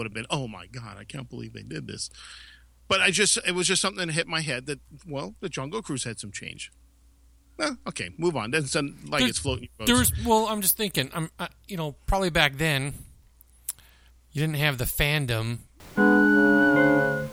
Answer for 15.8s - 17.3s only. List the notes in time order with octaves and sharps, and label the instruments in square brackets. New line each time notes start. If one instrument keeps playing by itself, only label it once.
[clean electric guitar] G#3 [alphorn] B3 [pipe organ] D4 [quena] F#6
[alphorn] C#3
[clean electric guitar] D2 C5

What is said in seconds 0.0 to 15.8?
have been, oh my god, I can't believe they did this. But I just, it was just something that hit my head that, well, the Jungle Cruise had some change. Eh, okay, move on. Doesn't sound like There- it's floating. your boats. There was well, I'm just thinking. I'm uh, you know probably back then you didn't have the fandom.